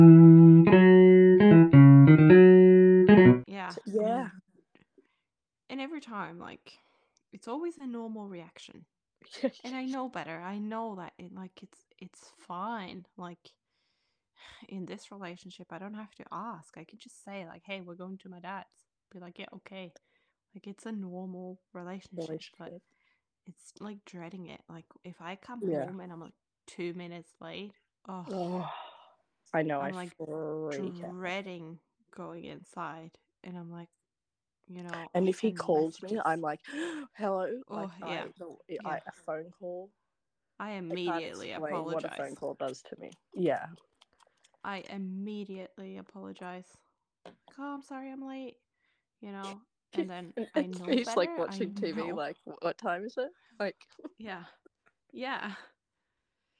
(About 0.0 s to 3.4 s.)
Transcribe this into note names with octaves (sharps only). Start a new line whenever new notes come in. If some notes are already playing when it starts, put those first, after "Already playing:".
Already playing: E3
G#3
F#3
G#3
E3
C#3
D#3
D#3
F#3
G#3
F#3
B2